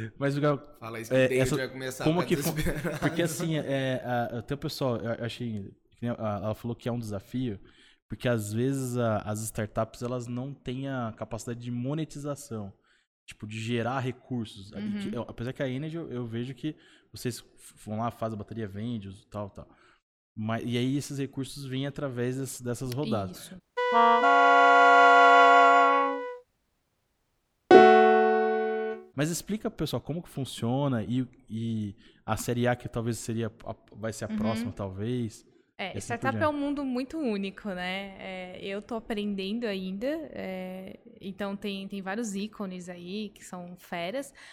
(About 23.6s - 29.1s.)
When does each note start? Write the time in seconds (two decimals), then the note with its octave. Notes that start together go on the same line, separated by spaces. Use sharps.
23.78 B4
23.94 A#3
24.23 C#4 F5
27.71 A3 F#4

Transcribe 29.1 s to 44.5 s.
mas explica pro pessoal como que funciona e, e a série A que talvez seria vai ser a Uhum. próxima talvez É, assim startup é um mundo muito único, né? É, eu tô aprendendo ainda, é, então tem, tem vários ícones aí que são feras,